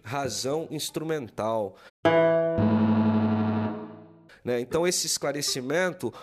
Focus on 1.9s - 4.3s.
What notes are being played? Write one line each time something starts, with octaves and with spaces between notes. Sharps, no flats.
E3
G#2 A3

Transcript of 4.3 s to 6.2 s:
Né? Então, esse esclarecimento,